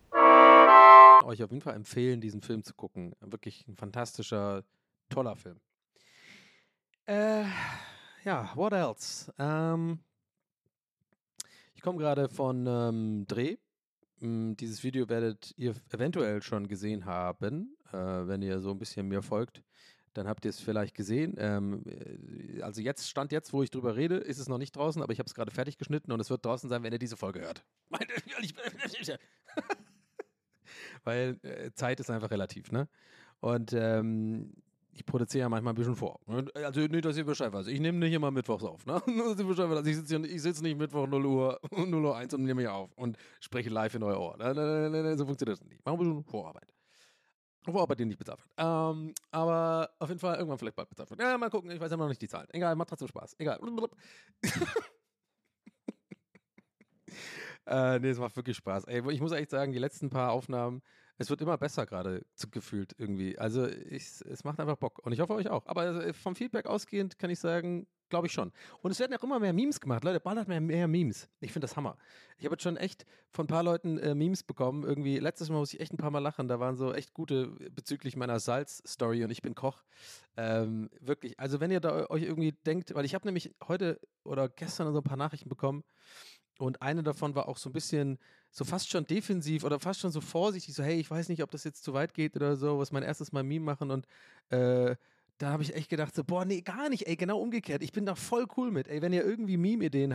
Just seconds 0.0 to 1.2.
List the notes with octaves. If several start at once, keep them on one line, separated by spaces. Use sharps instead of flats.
C4 D#4 E4 A#4 C#5 D5
G4 A4 E5 C6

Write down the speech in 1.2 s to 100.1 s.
euch auf jeden Fall empfehlen, diesen Film zu gucken. Wirklich ein fantastischer, toller Film. Äh, ja, what else? Ähm, ich komme gerade von ähm, Dreh. Mm, Dieses Video werdet ihr eventuell schon gesehen haben, äh, wenn ihr so ein bisschen mir folgt. Dann habt ihr es vielleicht gesehen. Ähm, äh, also jetzt, Stand jetzt, wo ich drüber rede, ist es noch nicht draußen, aber ich habe es gerade fertig geschnitten und es wird draußen sein, wenn ihr diese Folge hört. Weil äh, Zeit ist einfach relativ, ne? Und ähm, ich produziere ja manchmal ein bisschen vor. Also nicht, dass ihr Bescheid weiß. Ich nehme nicht immer mittwochs auf. Ne? Ich sitze sitze nicht Mittwoch 0 Uhr, 0 Uhr 1 und nehme hier auf und spreche live in euer Ohr. Nein, nein, so funktioniert das nicht. Machen wir schon Vorarbeit. Vorarbeit, die nicht bezahlt wird. Ähm, aber auf jeden Fall irgendwann vielleicht bald bezahlt wird. Ja, mal gucken. Ich weiß ja noch nicht die Zahlen. Egal, macht trotzdem Spaß. Egal. Äh, nee, es macht wirklich Spaß. Ey, ich muss echt sagen, die letzten paar Aufnahmen, es wird immer besser gerade gefühlt irgendwie. Also ich, es macht einfach Bock. Und ich hoffe euch auch. Aber also, vom Feedback ausgehend kann ich sagen, glaube ich schon. Und es werden auch immer mehr Memes gemacht. Leute, ballert mehr, mehr Memes. Ich finde das Hammer. Ich habe jetzt schon echt von ein paar Leuten äh, Memes bekommen. Irgendwie, letztes Mal muss ich echt ein paar Mal lachen. Da waren so echt gute bezüglich meiner Salz-Story und ich bin Koch. Ähm, wirklich. Also wenn ihr da euch irgendwie denkt, weil ich habe nämlich heute oder gestern so ein paar Nachrichten bekommen, und eine davon war auch so ein bisschen, so fast schon defensiv oder fast schon so vorsichtig, so, hey, ich weiß nicht, ob das jetzt zu weit geht oder so, was mein erstes Mal Meme machen. Und äh, da habe ich echt gedacht, so, boah, nee, gar nicht, ey, genau umgekehrt. Ich bin da voll cool mit, ey, wenn ihr irgendwie Meme-Ideen